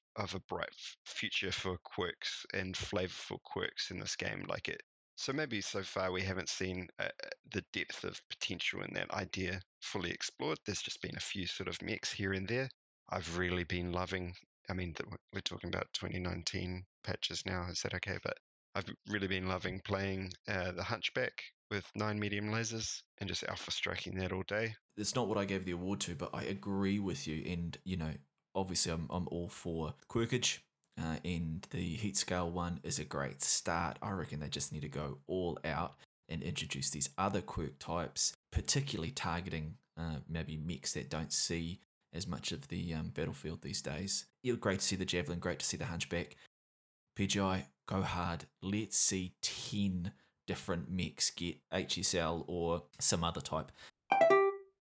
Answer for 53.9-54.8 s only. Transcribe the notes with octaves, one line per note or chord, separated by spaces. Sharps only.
G5
E5
G4